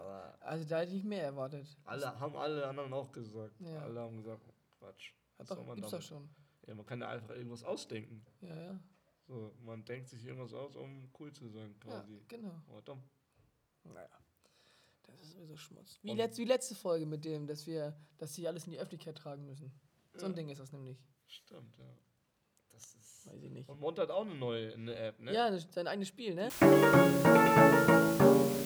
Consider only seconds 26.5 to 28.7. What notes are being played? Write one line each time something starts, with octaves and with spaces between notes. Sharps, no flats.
D3 G3 C#4 E4
C#5
A#4
C#3 F3 C#4 C#5
E3 A#3 C#4 A#4
A4
A4
C#3 E3 A3 C#4 A4
A#4
E3 A3 C#4 A#4
C#3 G3 A#3 C#4